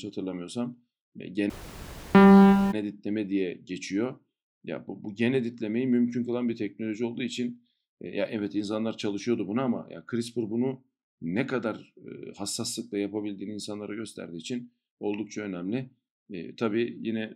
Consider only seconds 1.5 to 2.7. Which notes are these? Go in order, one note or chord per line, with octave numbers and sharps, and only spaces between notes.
G3